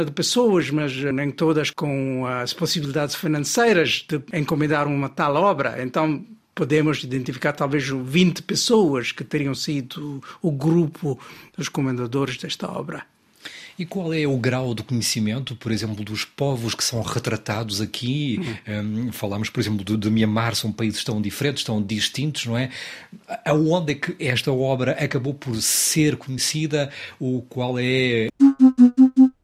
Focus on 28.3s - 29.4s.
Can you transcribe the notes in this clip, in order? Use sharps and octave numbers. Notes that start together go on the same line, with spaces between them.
C#4
C4
B3
C4
C4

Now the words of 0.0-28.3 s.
de pessoas, mas nem todas com as possibilidades financeiras de encomendar uma tal obra. Então podemos identificar talvez 20 pessoas que teriam sido o grupo dos comendadores desta obra. E qual é o grau de conhecimento, por exemplo, dos povos que são retratados aqui? Hum. Um, falamos, por exemplo, de, de Mianmar, são países tão diferentes, tão distintos, não é? Aonde é que esta obra acabou por ser conhecida? O qual é